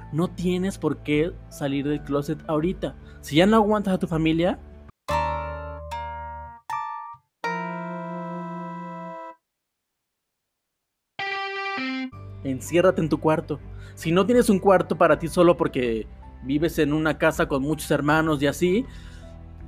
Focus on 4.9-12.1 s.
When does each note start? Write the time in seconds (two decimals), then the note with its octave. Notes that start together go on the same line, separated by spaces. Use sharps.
5.08 D#2 C#4 A4 A#4 D5 C6
5.91 A#3
6.70 A5 A#5 D6
7.44 F3 E4 A#4 C5 E5
11.20 G4 G5
11.77 C4